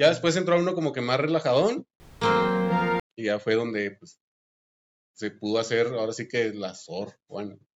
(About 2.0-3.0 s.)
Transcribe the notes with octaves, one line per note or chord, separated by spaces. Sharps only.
F#3 A#3 C4 C5
F3 A#4 F5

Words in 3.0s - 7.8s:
y ya fue donde, pues, se pudo hacer, ahora sí que la SOR, bueno,